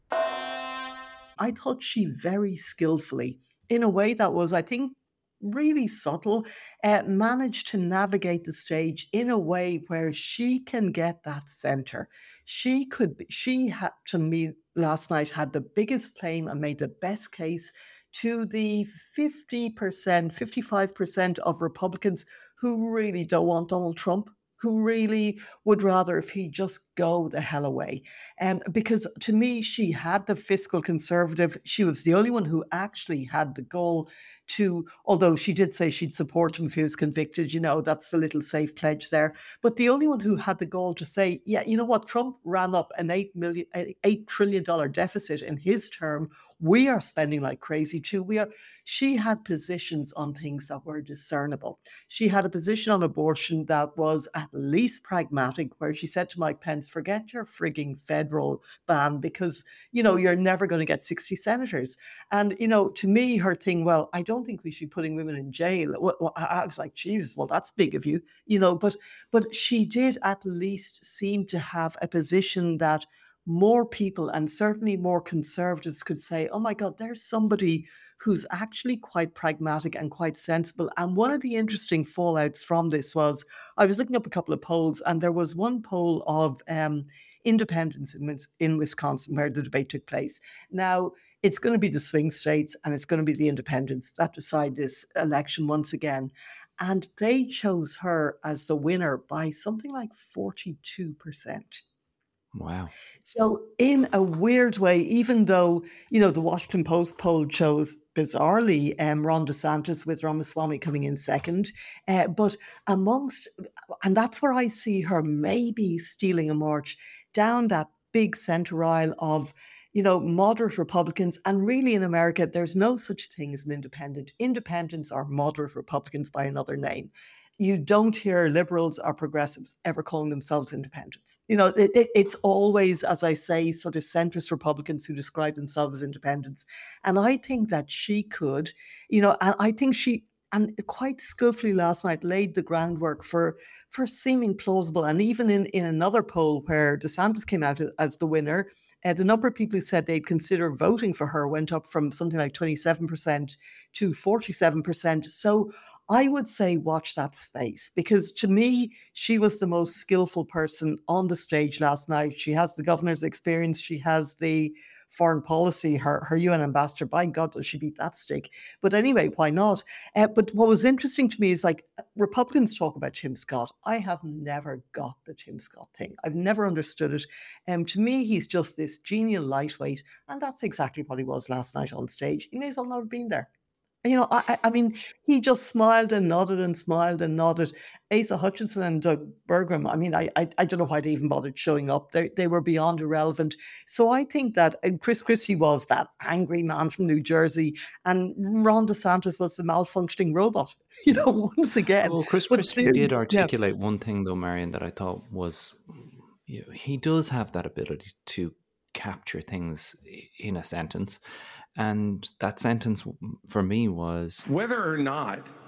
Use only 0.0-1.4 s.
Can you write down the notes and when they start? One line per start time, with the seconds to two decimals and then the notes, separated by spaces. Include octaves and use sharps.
0.12 C4 F#4 E5 C6